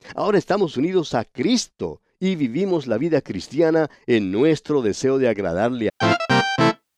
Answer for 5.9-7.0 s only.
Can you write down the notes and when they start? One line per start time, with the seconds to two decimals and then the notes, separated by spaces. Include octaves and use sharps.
6.00 A2 F3 C4 E4 G5
6.11 F5
6.20 E5
6.30 C3 G3 A#3 G5
6.58 C3 E3 A3 E4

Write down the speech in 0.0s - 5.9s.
Ahora estamos unidos a Cristo y vivimos la vida cristiana en nuestro deseo de agradarle